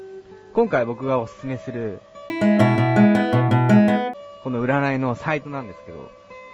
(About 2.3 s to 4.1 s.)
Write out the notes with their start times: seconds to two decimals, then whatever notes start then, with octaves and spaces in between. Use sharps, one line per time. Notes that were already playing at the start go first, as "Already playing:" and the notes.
Already playing: E4
2.41 G#3
2.59 B2 E4
2.78 B2
2.96 G#3
3.15 B3
3.33 B2
3.51 B2
3.69 G#3
3.88 B3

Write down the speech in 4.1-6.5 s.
この占いのサイトなんですけど、